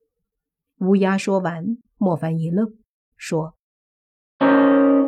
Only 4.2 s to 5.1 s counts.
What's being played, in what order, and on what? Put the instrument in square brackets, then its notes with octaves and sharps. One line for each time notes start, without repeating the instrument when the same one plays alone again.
[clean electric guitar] C#4 D#4 A#4 C5 C#5